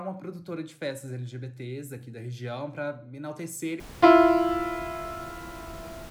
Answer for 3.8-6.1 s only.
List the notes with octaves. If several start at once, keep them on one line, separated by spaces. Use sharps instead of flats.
E4 F4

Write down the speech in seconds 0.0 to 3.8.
uma produtora de festas LGBTs aqui da região para enaltecer